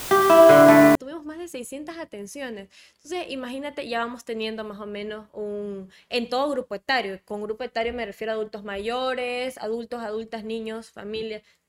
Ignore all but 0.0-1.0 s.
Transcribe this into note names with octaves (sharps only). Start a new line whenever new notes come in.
G4
E4
D3
A3